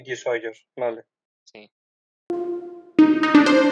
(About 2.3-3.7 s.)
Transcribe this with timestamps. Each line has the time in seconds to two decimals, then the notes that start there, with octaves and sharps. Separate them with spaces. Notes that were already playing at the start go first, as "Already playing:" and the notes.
Already playing: F4
2.99 D#4
3.23 D#4
3.35 D4
3.46 C5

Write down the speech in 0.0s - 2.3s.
X hoyos, vale. sí.